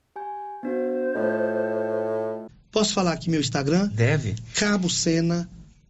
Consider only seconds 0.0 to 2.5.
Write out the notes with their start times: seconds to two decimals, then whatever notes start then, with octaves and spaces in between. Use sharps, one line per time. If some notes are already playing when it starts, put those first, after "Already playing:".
0.16 G4 G#5 G6
0.63 B3 D4 F#4 C5
1.15 A2 A3 F4 D#5